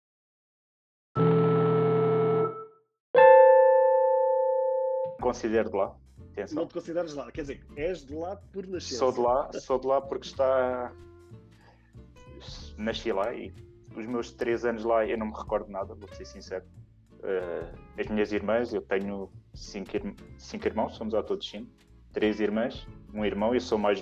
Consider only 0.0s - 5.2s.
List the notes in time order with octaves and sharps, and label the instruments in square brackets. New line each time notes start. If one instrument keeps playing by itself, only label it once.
[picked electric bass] B2 E3 C#4 [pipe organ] A4
[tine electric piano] B4 C5 A5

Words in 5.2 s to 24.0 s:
considero de lá. Atenção. Não te consideras de lá. Quer dizer, és de lá por nascer. Sou de lá, sou de lá porque está. Nasci lá e os meus três anos lá eu não me recordo nada, vou ser sincero. Uh, as minhas irmãs, eu tenho cinco, cinco irmãos, somos ao todos cinco. Três irmãs, um irmão, eu sou o mais